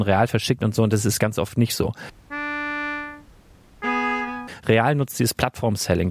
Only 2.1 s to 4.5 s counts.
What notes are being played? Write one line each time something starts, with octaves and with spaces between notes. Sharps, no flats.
D4
B3 G#4 G#5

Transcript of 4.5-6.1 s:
Real nutzt dieses Plattform-Selling.